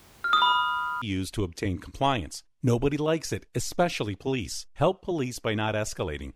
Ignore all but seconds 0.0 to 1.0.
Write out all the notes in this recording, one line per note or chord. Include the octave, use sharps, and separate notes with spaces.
F6
D#6
B5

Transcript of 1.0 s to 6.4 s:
used to obtain compliance. Nobody likes it, especially police. Help police by not escalating.